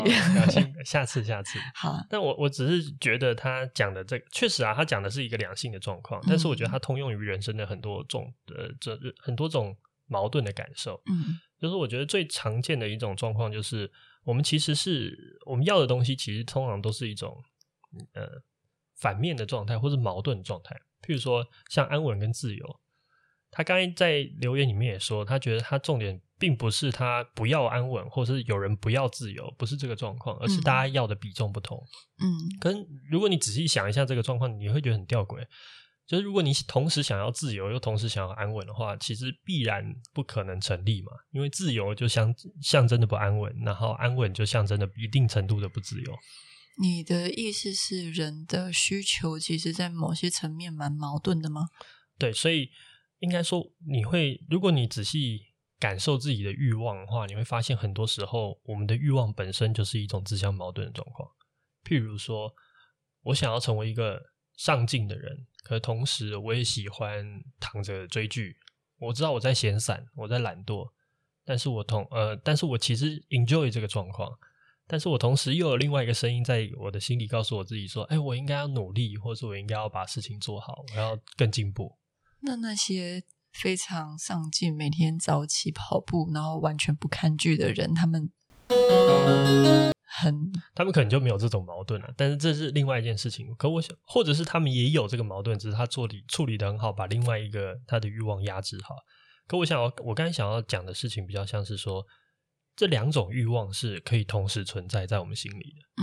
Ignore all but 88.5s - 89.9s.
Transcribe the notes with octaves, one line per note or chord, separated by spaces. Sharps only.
B3
F#3
C#3
C#3
G#4
D#4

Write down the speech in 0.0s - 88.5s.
两性，下次，下次。好，但我我只是觉得他讲的这个确实啊，他讲的是一个两性的状况，但是我觉得他通用于人生的很多种呃，这很多种。矛盾的感受。嗯，就是我觉得最常见的一种状况，就是我们其实是我们要的东西，其实通常都是一种呃反面的状态，或是矛盾的状态。譬如说，像安稳跟自由，他刚才在留言里面也说，他觉得他重点并不是他不要安稳，或是有人不要自由，不是这个状况，而是大家要的比重不同。嗯，可是如果你仔细想一下这个状况，你会觉得很吊诡。就是如果你同时想要自由，又同时想要安稳的话，其实必然不可能成立嘛。因为自由就象象征的不安稳，然后安稳就象征的一定程度的不自由。你的意思是，人的需求其实，在某些层面蛮矛盾的吗？对，所以应该说，你会，如果你仔细感受自己的欲望的话，你会发现，很多时候我们的欲望本身就是一种自相矛盾的状况。譬如说，我想要成为一个上进的人。可同时，我也喜欢躺着追剧。我知道我在闲散，我在懒惰，但是我同呃，但是我其实 enjoy 这个状况。但是我同时又有另外一个声音在我的心里告诉我自己说：“哎，我应该要努力，或者是我应该要把事情做好，我要更进步。”那那些非常上进、每天早起跑步，然后完全不看剧的人，他们。